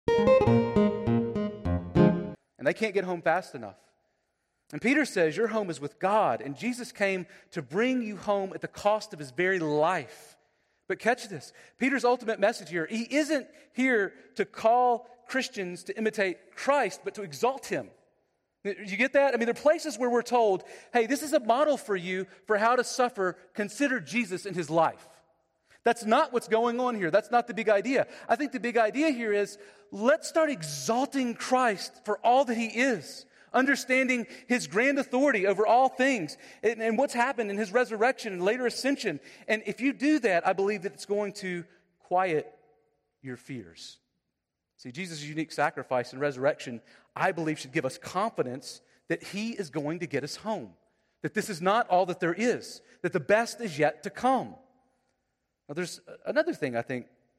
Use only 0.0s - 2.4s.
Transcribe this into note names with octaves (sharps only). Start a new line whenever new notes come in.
A#4
G#3
C5
G#4
A#2 A#4
G#3
A#2
G#3
F2
D3 F3 G#3